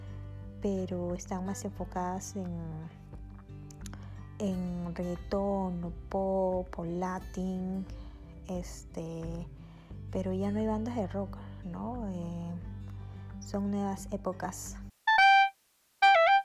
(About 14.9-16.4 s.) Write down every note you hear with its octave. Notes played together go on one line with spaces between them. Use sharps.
A5
G5
G5
E5
G5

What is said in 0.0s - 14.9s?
pero están más enfocadas en en reggaetón pop latin, este, pero ya no hay bandas de rock, ¿no? Eh, son nuevas épocas,